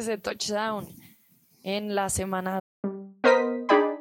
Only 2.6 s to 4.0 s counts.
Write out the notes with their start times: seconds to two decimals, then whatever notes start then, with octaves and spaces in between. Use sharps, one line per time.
2.84 G3
3.24 B3 A#4 C5 D#5 D#6 B6
3.69 D4 D#4 G#4 D5 G5 B5